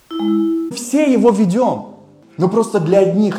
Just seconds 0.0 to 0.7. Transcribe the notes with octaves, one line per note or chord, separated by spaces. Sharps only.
E4
G#3
E4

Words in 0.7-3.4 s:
все его ведем. Но просто для одних